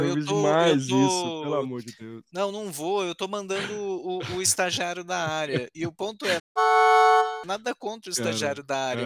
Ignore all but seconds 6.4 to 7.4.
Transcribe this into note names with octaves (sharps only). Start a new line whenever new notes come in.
A4 F#5 C#6